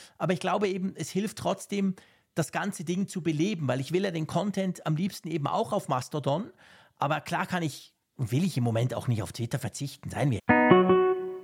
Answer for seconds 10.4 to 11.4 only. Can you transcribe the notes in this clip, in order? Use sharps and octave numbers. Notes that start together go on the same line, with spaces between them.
B3 D#4
F#3 F#4
F#4